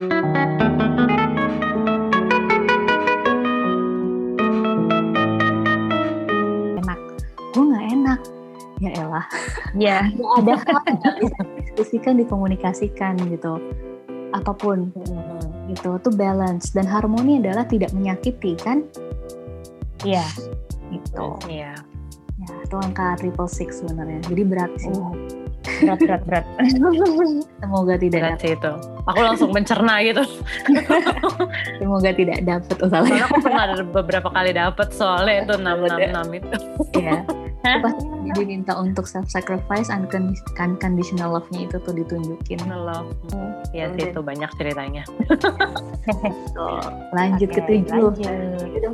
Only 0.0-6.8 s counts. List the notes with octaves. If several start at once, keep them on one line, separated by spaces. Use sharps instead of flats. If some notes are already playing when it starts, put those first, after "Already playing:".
Already playing: F#3
E4
D#3
C#4
E2 A3
A3
A3 B3
G#4
A4
D#4 C#5
D#5
A3
E5
F#3 C#5
B4
G#4 A4
B4
D#4 B4
B4
B3 C#5
D#5
F#3
F#3
A3 D#5
E5
E3
E5
A2 D#5
D#5
E4
D#5
D#4 E5
G#3 D#5